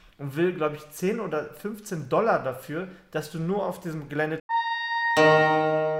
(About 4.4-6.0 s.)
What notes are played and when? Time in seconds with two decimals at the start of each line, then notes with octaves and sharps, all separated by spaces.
4.50 A#5
5.17 D#3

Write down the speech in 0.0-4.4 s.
und will, glaube ich, 10 oder 15 Dollar dafür, dass du nur auf diesem Gelände